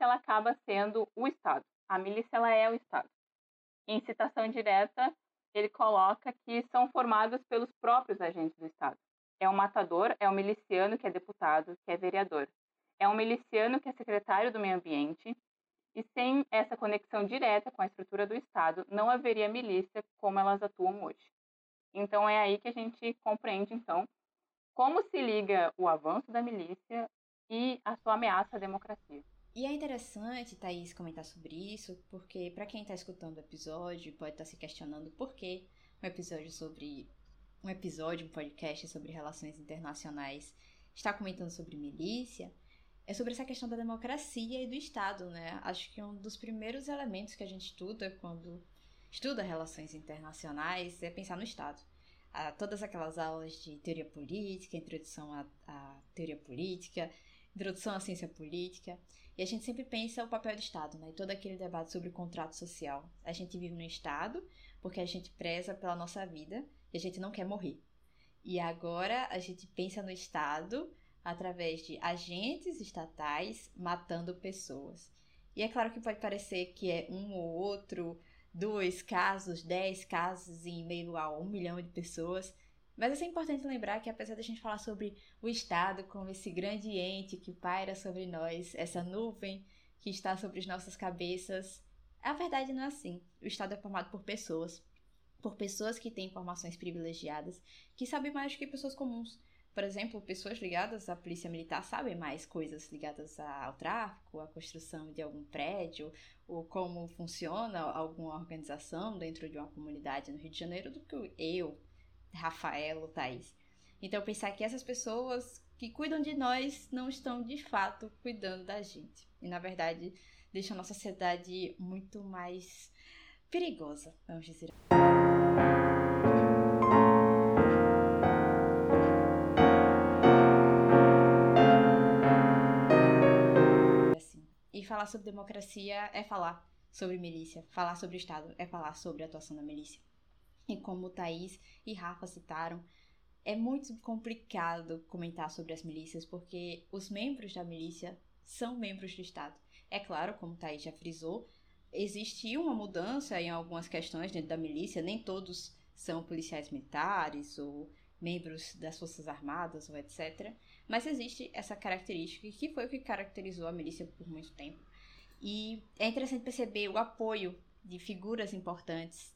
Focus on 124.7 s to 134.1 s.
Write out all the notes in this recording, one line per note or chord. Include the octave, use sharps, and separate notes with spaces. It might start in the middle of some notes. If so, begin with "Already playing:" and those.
F2 C#3 F3 A#5
F2 C#3 F3
A#2 A3 C#4
C6
A#2 A3 C#4 A#5
F2 D#3 A#3
F2 D#3 A#3 F#5
F2 D#3 A#3 C#4
F2 D#3 A#3 C#4 F#5
C3 F3 A#3 C#4 F#5
C3 F3 A#3 C#4
C#3 A3 C4 F5
C#3 A3 C4
C3 D#3 F#3 C4 D#5
C#5
C3 D#3 F#3 C4 C5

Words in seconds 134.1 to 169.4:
assim. E falar sobre democracia é falar sobre milícia. Falar sobre Estado é falar sobre a atuação da milícia. E como Thaís e Rafa citaram, é muito complicado comentar sobre as milícias porque os membros da milícia são membros do Estado. É claro, como Thaís já frisou, existiu uma mudança em algumas questões dentro da milícia, nem todos são policiais militares ou membros das Forças Armadas ou etc. Mas existe essa característica que foi o que caracterizou a milícia por muito tempo. E é interessante perceber o apoio de figuras importantes